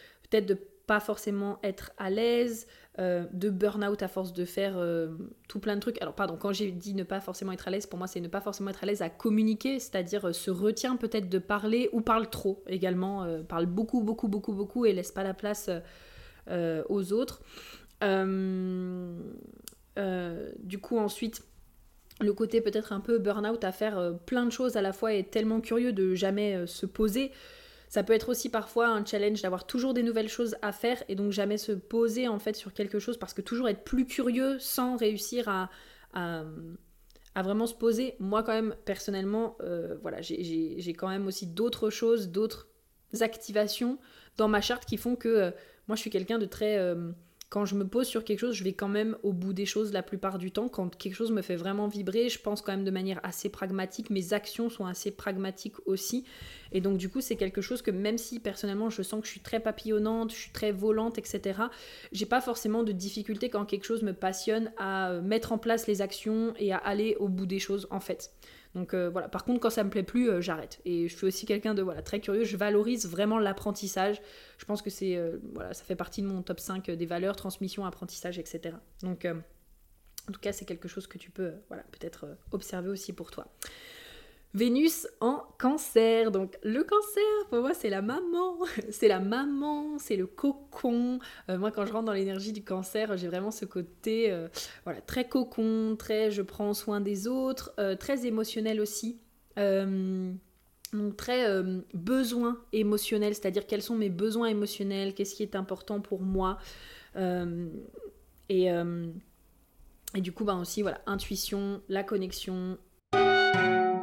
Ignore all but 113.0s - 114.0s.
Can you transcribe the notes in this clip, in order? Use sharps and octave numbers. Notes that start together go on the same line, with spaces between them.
G4 D#5 F#5
F#3